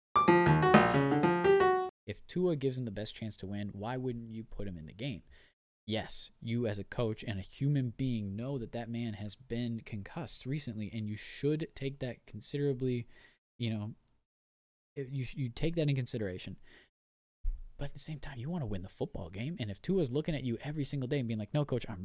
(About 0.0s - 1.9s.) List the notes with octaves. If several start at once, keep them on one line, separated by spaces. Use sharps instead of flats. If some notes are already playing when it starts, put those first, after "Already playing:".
D6
F3
D#2
F#4
A#1
C#3
D3
F3
G4
F#4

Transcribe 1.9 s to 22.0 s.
If Tua gives him the best chance to win why wouldn't you put him in the game yes you as a coach and a human being know that that man has been concussed recently and you should take that considerably you know you you take that in consideration but at the same time, you want to win the football game. And if Tua's looking at you every single day and being like, no, coach, I'm